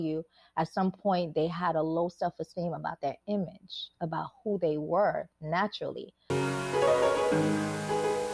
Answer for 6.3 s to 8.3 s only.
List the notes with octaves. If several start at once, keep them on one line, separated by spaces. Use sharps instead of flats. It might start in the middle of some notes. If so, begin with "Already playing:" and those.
Already playing: F#2 C#3 F#3 A#4
G#4 B4
C#5
B4 D#5
A#4 C#5
G#4 B4
G#2 D#3 G#3
G#4 B4
G#4 B4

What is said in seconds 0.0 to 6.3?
you at some point they had a low self esteem about their image, about who they were naturally.